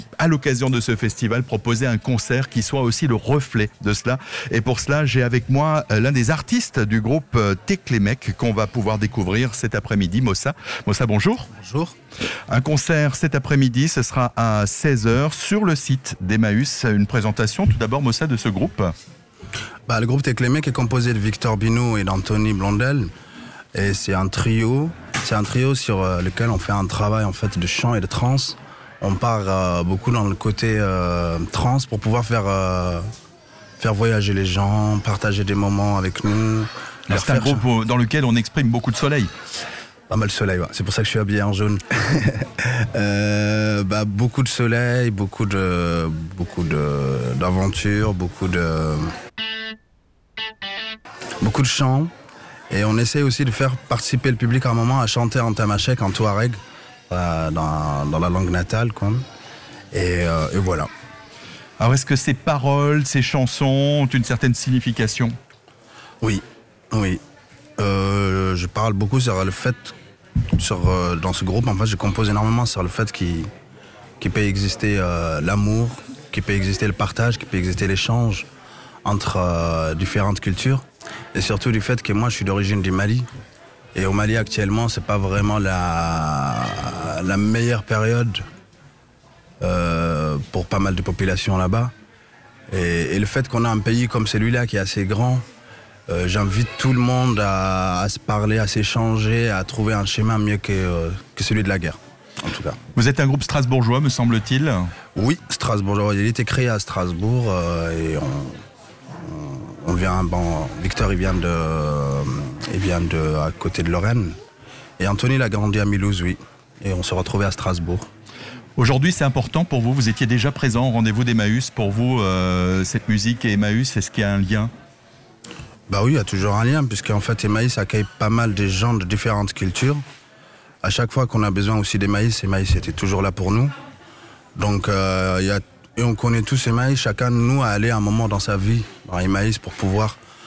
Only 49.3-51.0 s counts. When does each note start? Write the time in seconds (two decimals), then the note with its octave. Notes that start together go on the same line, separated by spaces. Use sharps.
49.39 A3
50.38 A3
50.63 G3
50.77 A3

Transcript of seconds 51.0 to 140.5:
beaucoup de chants. Et on essaie aussi de faire participer le public à un moment à chanter en tamashek, en touareg, euh, dans, dans la langue natale, quoi. Et, euh, et voilà. Alors est-ce que ces paroles, ces chansons ont une certaine signification? Oui, oui. Je parle beaucoup sur le fait, sur, euh, dans ce groupe, en fait, je compose énormément sur le fait qu'il peut exister euh, l'amour, qu'il peut exister le partage, qu'il peut exister l'échange entre euh, différentes cultures. Et surtout du fait que moi, je suis d'origine du Mali. Et au Mali, actuellement, c'est pas vraiment la, la meilleure période pour pas mal de populations là-bas. Et, et le fait qu'on a un pays comme celui-là qui est assez grand, euh, j'invite tout le monde à, à se parler, à s'échanger, à trouver un schéma mieux que, euh, que celui de la guerre, en tout cas. Vous êtes un groupe strasbourgeois, me semble-t-il Oui, Strasbourg. Il a été créé à Strasbourg euh, et on, on, on vient. Bon, Victor, il vient de, il vient de à côté de Lorraine. Et Anthony, il a grandi à Mulhouse, oui. Et on s'est retrouvé à Strasbourg. Aujourd'hui, c'est important pour vous. Vous étiez déjà présent au rendez-vous d'Emmaüs. Pour vous, euh, cette musique et Emmaüs, est-ce qu'il y a un lien Bah oui, il y a toujours un lien, puisqu'en fait, Emmaüs accueille pas mal de gens de différentes cultures. À chaque fois qu'on a besoin aussi d'Emmaüs, Emmaüs était toujours là pour nous. Donc, euh, y a, et on connaît tous Emmaüs, chacun de nous a allé un moment dans sa vie dans Emmaüs pour pouvoir